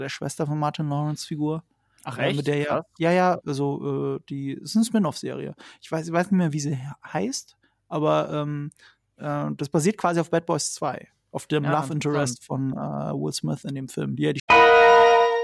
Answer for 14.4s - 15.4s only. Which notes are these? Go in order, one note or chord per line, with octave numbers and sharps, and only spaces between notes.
A#4 D#5 F5 F#5 A#5 B5